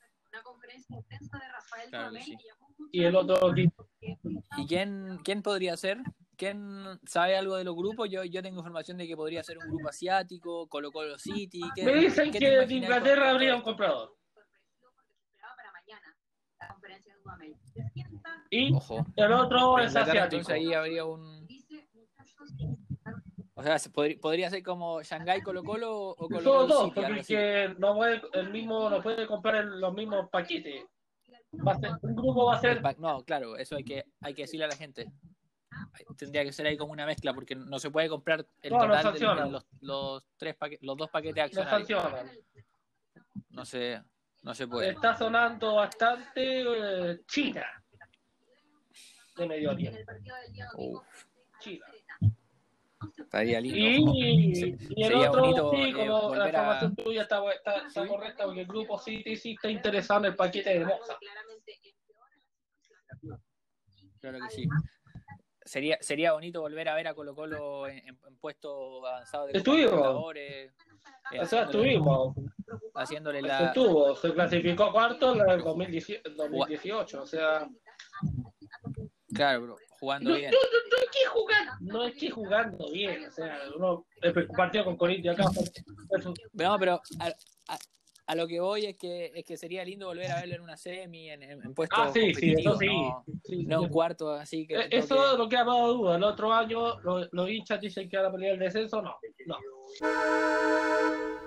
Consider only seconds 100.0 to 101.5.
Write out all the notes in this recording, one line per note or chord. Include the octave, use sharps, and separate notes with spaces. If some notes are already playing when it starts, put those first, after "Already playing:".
D#4 A4 B4